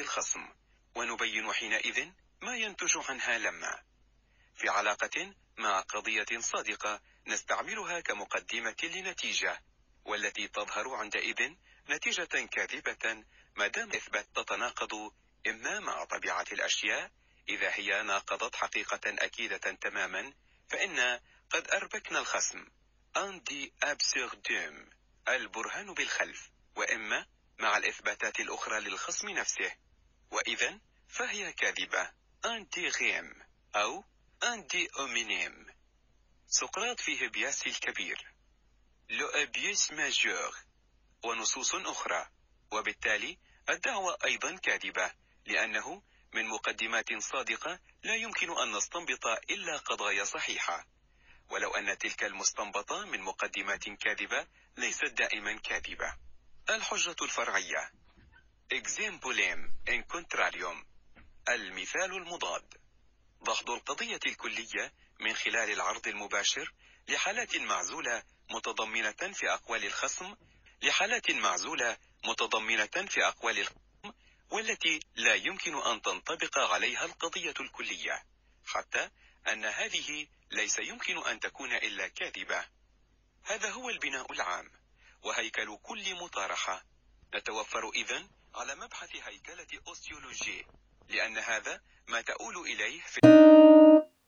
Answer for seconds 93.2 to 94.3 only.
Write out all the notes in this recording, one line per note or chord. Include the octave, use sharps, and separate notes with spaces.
D4 D#4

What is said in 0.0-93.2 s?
الخصم ونبين حينئذ ما ينتج عنها لما. في علاقة مع قضية صادقة نستعملها كمقدمة لنتيجة والتي تظهر عندئذ نتيجة كاذبة ما دام إثبات تتناقض إما مع طبيعة الأشياء إذا هي ناقضت حقيقة أكيدة تماما فإن قد أربكنا الخصم. أندي أبسردوم البرهان بالخلف وإما مع الإثباتات الأخرى للخصم نفسه. وإذا فهي كاذبة. أنتي غيم أو أنتي أومينيم سقراط فيه بياس الكبير. لو أبيس ماجور ونصوص أخرى. وبالتالي الدعوة أيضا كاذبة لأنه من مقدمات صادقة لا يمكن أن نستنبط إلا قضايا صحيحة. ولو أن تلك المستنبطة من مقدمات كاذبة ليست دائما كاذبة. الحجة الفرعية. Exempulem in contrarium. المثال المضاد. ضحض القضية الكلية من خلال العرض المباشر لحالات معزولة متضمنة في أقوال الخصم لحالات معزولة متضمنة في أقوال الخصم والتي لا يمكن أن تنطبق عليها القضية الكلية حتى أن هذه ليس يمكن أن تكون إلا كاذبة. هذا هو البناء العام وهيكل كل مطارحة. نتوفر إذن على مبحث هيكلة أوستيولوجي. لأن هذا ما تؤول إليه في